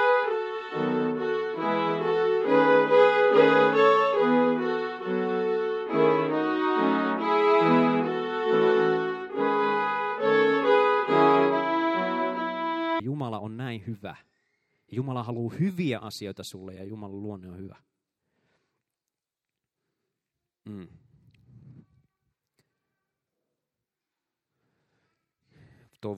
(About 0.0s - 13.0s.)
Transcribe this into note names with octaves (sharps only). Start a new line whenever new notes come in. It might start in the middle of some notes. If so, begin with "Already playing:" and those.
Already playing: G#4 B4
F#4 A4
D#3 F#3 B3
F#4 A4
E3 G#3 B3 E4 G#4
F#4 A4
D#3 A3 C#4 G#4 B4
G#4 B4
D#3 A3 C#4 G#4 B4
A4 C#5
E3 B3 G#4 B4
F#4 A4
F#3 B3 F#4 A4
D#3 A3 C#4 E4 G#4
D#4 F#4
F#3 A3 C#4
E4 G#4
E3 G#3 B3
F#4 A4
E3 A3 C#4
D#3 G#3 C#4 G#4 B4
D#3 A3 C#4 A4 C#5
G#4 B4
D#3 F#3 C#4 E4 G#4
E4
F#3 B3
E4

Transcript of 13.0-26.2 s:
Jumala on näin hyvä. Jumala haluaa hyviä asioita sulle ja Jumalan luonne on hyvä. Mm. Tuo